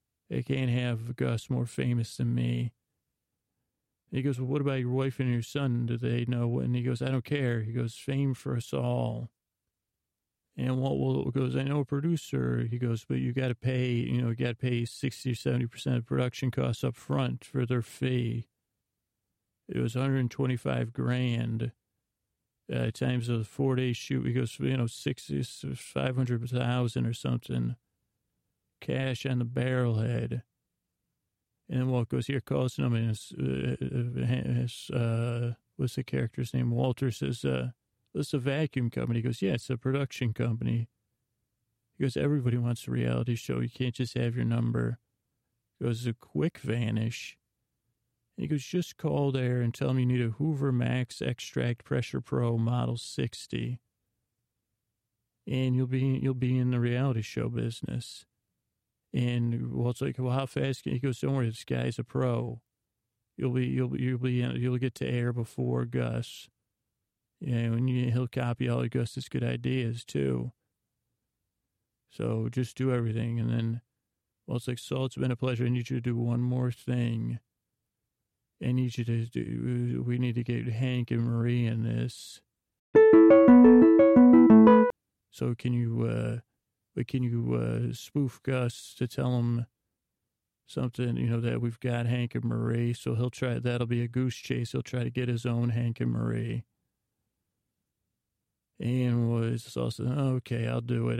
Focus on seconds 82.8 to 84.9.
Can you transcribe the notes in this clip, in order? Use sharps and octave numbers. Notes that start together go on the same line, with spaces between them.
A4
E4
C#5
B3
A4
E4
C#5
B3
E4
A3
B4